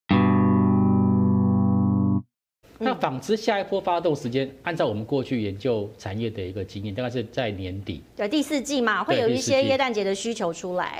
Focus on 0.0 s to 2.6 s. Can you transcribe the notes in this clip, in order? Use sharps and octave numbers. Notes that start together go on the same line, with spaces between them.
G2 B2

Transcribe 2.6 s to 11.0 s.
那纺织下一波发动时间，按照我们过去研究产业的一个经验，大概是在年底。对，第四季嘛，会有一些耶诞节的需求出来。